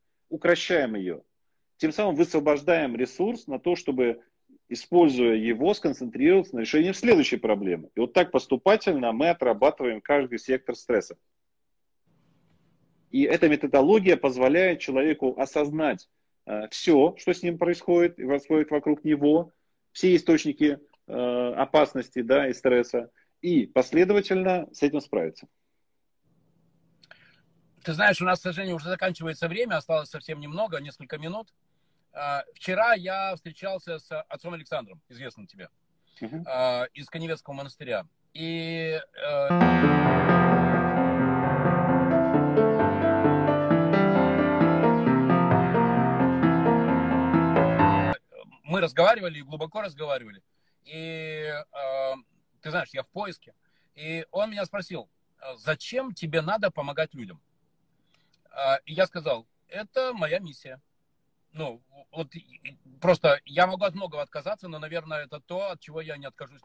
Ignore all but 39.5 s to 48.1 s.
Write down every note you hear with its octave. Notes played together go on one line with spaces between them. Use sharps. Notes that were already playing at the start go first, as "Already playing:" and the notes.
Already playing: F3
E2
D3
F1
F3
E2
F3
F2
C3
G1
F3
F2
E4
D3
A3
G2
E4
D3
D4
E3
G3
F2
D4
E3
A#3
C3
F3
C2
A#3
C3
F2
E3
A#3
F2
F2
E3
A1
G2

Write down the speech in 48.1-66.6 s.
мы разговаривали, глубоко разговаривали. И ты знаешь, я в поиске. И он меня спросил, зачем тебе надо помогать людям? И я сказал, это моя миссия. Ну, вот просто я могу от многого отказаться, но, наверное, это то, от чего я не откажусь